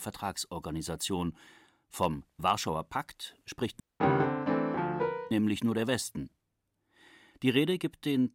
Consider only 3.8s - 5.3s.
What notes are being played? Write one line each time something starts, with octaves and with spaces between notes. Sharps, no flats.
C#2 G2 C3 D#3 E3
D3 C4
E3 A3 C4 D4
D2 F3
A#4 B4